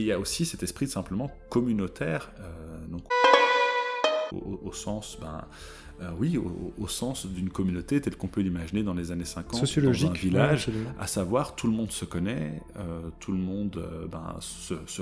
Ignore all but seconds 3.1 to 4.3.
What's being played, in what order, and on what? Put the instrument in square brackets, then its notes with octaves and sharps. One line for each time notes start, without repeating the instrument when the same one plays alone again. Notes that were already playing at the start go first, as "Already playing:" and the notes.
Already playing: [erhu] B4
[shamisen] C5
C#5
D#5